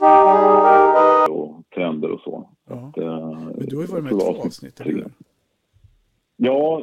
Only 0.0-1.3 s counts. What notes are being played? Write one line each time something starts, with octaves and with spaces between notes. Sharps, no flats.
D#4 G4
G3 G4
G#4
D#4
G4 A#4
D#4
D#4 B4 D#5